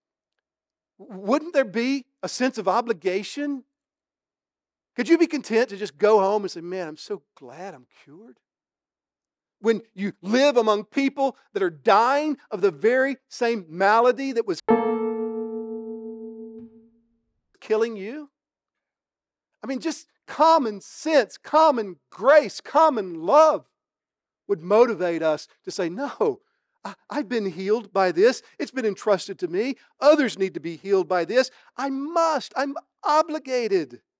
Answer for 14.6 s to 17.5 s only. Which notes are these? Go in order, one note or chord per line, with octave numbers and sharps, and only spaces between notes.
A#3 A4